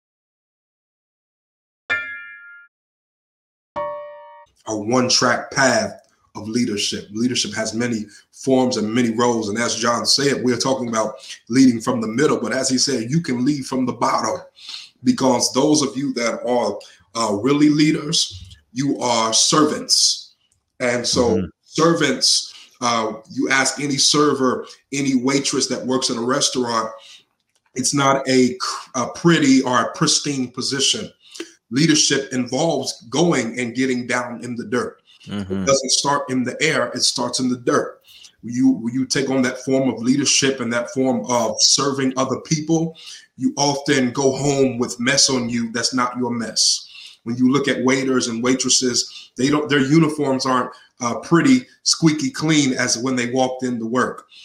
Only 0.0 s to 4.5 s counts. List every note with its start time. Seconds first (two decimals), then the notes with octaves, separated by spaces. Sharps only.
1.90 F6 G#6 A6 C7 D7
3.76 D5 A#5 C#6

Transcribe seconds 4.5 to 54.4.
or one track path of leadership. Leadership has many forms and many roles. And as John said, we're talking about leading from the middle. But as he said, you can lead from the bottom because those of you that are uh, really leaders, you are servants. And so, mm-hmm. servants, uh, you ask any server, any waitress that works in a restaurant, it's not a, a pretty or a pristine position. Leadership involves going and getting down in the dirt. Mm-hmm. It doesn't start in the air, it starts in the dirt. You you take on that form of leadership and that form of serving other people, you often go home with mess on you that's not your mess. When you look at waiters and waitresses, they don't their uniforms aren't uh, pretty squeaky clean as when they walked into work.